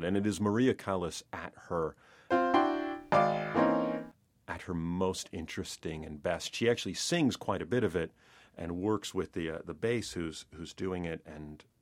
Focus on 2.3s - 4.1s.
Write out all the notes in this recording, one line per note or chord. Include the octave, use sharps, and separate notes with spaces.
C4 F4 C5
D4 E4 F#4 G5 C6
G#1 D5 F5 D6
E3 A#3 C4 C#4 D#4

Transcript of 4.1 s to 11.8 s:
at her most interesting and best. She actually sings quite a bit of it and works with the uh, the bass who's who's doing it, and